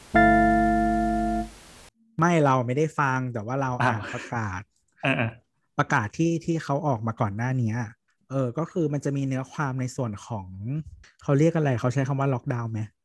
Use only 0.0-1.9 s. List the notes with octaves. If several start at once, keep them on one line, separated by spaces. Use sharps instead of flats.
G1 A3 E4 F5 A6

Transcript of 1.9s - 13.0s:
ไม่เราไม่ได้ฟังแต่ว่าเราอ่าอ่านประกาศเออเออประกาศที่ที่เขาออกมาก่อนหน้านี้เออ ก็คือมันจะมีเนื้อความในส่วนของเขาเรียกอะไรเขาใช้คำว่าล็อกดาวน์ไหม